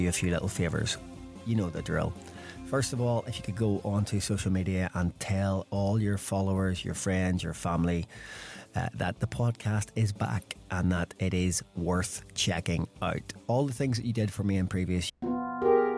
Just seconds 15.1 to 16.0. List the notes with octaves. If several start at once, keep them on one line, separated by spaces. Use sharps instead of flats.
B3 F4
G4 G#4 A#4